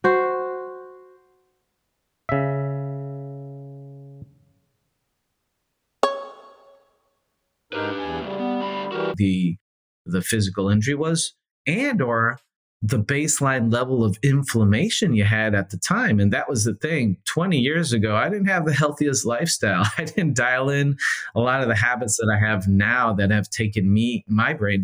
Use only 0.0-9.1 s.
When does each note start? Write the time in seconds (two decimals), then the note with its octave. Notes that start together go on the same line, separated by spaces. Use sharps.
0.04 F#4 C5
2.29 C#3 E5
6.03 C#5
7.73 G#2 D#4 G4 A#4 B4
7.99 E2 G#5
8.22 A2 C#3 G3
8.39 B3
8.60 D2 B5
8.92 E3 G3 F#4 G4 A#4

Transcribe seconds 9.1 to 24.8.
the, the physical injury was and or the baseline level of inflammation you had at the time. And that was the thing. 20 years ago, I didn't have the healthiest lifestyle. I didn't dial in a lot of the habits that I have now that have taken me, my brain